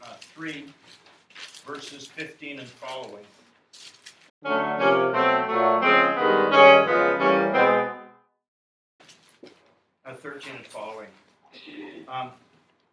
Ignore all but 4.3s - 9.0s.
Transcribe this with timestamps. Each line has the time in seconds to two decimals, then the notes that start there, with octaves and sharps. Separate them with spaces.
4.44 D3 F#3 A3 C#4
4.78 C3 F3 A#3 C#4
5.12 B2 F#3 A3 C4
5.47 A#2 F#3 A3
5.82 C#3 F3 G#3 C4
6.16 G2 D#3 G#3 B3
6.50 G2 D#3 G#3 C#4
6.84 F#2 C#3 F3 G#3 B3
7.19 A2 E3 G3 A#3 C#4
7.52 B2 G#3 B3 C4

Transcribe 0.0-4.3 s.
3, verses 15 and following.